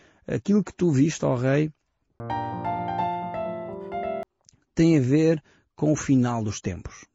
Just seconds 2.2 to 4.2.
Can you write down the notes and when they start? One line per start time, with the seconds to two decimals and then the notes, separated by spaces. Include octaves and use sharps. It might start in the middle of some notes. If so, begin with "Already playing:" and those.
Already playing: A#2
2.30 G2 G5 A#5
2.52 F3
2.64 F5 A5
2.76 F3
2.88 G5
2.98 F3 F5 A5
3.22 F3
3.34 E5
3.45 F3
3.68 G3
3.92 G3 F5
4.03 E5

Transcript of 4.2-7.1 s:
tem a ver com o final dos tempos.